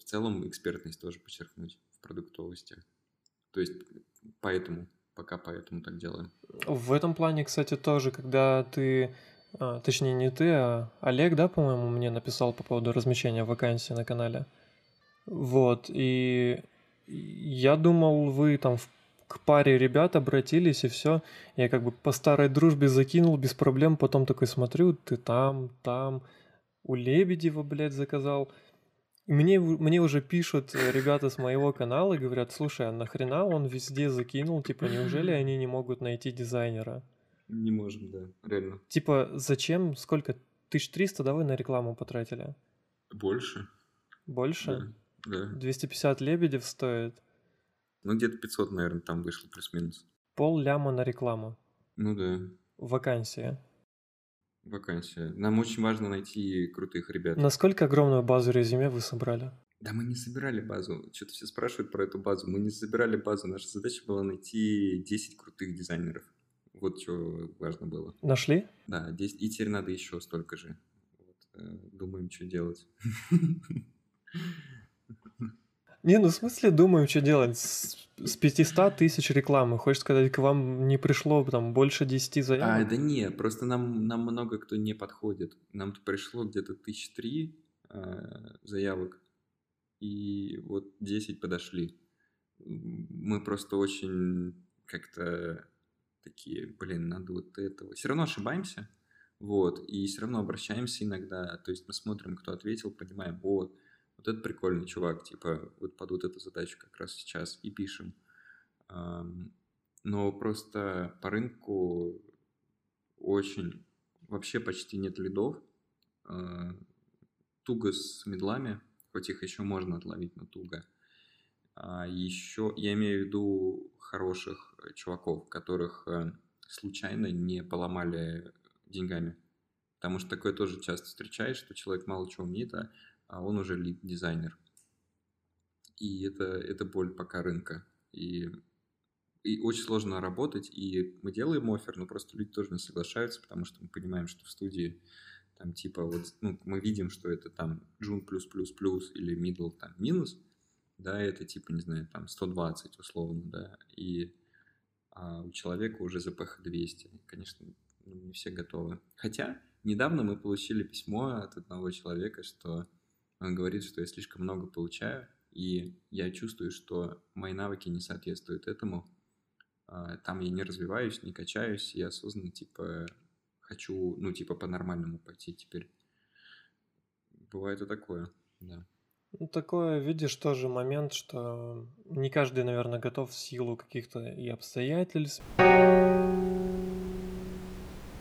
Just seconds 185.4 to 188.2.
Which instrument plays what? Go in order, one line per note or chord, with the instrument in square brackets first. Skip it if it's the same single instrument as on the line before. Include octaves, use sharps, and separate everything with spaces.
[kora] F#3 G4 C#5 D#5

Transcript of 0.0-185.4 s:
В целом экспертность тоже подчеркнуть в продуктовости. То есть поэтому пока поэтому так делаем. В этом плане, кстати, тоже, когда ты, а, точнее не ты, а Олег, да, по-моему, мне написал по поводу размещения вакансий на канале. Вот, и я думал, вы там в к паре ребят обратились, и все. Я как бы по старой дружбе закинул без проблем, потом такой смотрю, ты там, там, у Лебедева, блядь, заказал. Мне, мне уже пишут э, ребята с моего канала и говорят, слушай, а нахрена он везде закинул? Типа, неужели они не могут найти дизайнера? Не можем, да, реально. Типа, зачем, сколько, 1300, да, вы на рекламу потратили? Больше. Больше? Да. да. 250 лебедев стоит? Ну, где-то 500, наверное, там вышло плюс-минус. Пол ляма на рекламу. Ну да. Вакансия. Вакансия. Нам очень важно найти крутых ребят. Насколько огромную базу резюме вы собрали? Да мы не собирали базу. Что-то все спрашивают про эту базу. Мы не собирали базу. Наша задача была найти 10 крутых дизайнеров. Вот что важно было. Нашли? Да, 10. И теперь надо еще столько же. Вот, э, думаем, что делать. Не, ну в смысле думаем, что делать? С, с 500 тысяч рекламы. Хочешь сказать, к вам не пришло там больше 10 заявок? А, да не, просто нам, нам много кто не подходит. Нам пришло где-то тысяч три э, заявок, и вот 10 подошли. Мы просто очень как-то такие, блин, надо вот этого. Все равно ошибаемся, вот, и все равно обращаемся иногда. То есть мы смотрим, кто ответил, понимаем, вот, вот это прикольный чувак, типа, вот под вот эту задачу как раз сейчас и пишем. Но просто по рынку очень, вообще почти нет лидов. А, туго с медлами, хоть их еще можно отловить, но туго. А еще, я имею в виду хороших чуваков, которых э, случайно не поломали деньгами. Потому что такое тоже часто встречаешь, что человек мало чего умеет, а а он уже лид-дизайнер. И это, это боль пока рынка. И, и очень сложно работать, и мы делаем офер, но просто люди тоже не соглашаются, потому что мы понимаем, что в студии там типа вот, ну, мы видим, что это там джун плюс плюс плюс или middle там минус, да, это типа, не знаю, там 120 условно, да, и а у человека уже ЗПХ 200. Конечно, ну, не все готовы. Хотя недавно мы получили письмо от одного человека, что он говорит, что я слишком много получаю, и я чувствую, что мои навыки не соответствуют этому. А, там я не развиваюсь, не качаюсь, я осознанно, типа, хочу, ну, типа, по-нормальному пойти теперь. Бывает и такое, да. Ну, такое, видишь, тоже момент, что не каждый, наверное, готов в силу каких-то и обстоятельств,